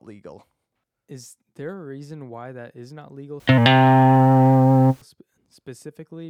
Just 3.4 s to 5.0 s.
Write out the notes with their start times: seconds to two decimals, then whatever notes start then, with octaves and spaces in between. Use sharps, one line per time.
3.49 C3
3.58 A#2
3.66 C3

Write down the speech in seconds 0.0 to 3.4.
legal. Is there a reason why that is not legal